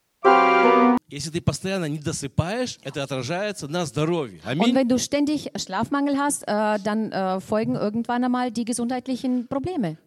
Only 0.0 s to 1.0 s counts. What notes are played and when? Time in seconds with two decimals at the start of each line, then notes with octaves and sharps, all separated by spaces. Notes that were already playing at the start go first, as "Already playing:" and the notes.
0.25 F#3 C4 F#4 G4 B4 F5 D6 F6
0.63 B3 A#4 G5 A#5